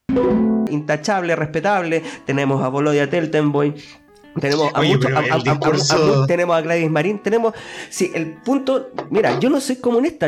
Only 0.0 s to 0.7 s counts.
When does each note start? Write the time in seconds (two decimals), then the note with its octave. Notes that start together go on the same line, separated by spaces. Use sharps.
0.09 C4
0.16 B4
0.23 F#4
0.31 A3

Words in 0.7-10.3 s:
intachable, respetable. Tenemos a Volodia Teltenboy. Tenemos a, Oye, a- a- discurso- a- tenemos a Gladys Marín, tenemos, sí, el punto, mira, yo no soy comunista,